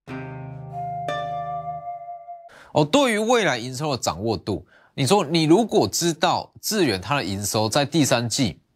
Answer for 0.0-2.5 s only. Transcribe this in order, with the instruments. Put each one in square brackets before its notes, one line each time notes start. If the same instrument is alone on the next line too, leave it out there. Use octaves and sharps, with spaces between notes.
[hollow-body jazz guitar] D#2 C3 G4
[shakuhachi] F5
[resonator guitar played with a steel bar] D5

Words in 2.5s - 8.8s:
哦。对于未来营收的掌握度，你说你如果知道智远它的营收在第三季